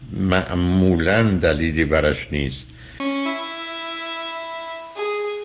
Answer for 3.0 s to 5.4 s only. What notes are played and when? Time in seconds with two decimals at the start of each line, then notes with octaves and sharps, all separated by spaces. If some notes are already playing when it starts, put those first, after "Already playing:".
Already playing: C#4
3.26 E4
4.96 G#4